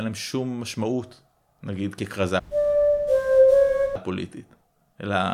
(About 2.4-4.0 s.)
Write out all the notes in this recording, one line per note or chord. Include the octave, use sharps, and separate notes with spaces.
D5
C5
C#5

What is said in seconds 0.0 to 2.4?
להם שום משמעות נגיד ככרזה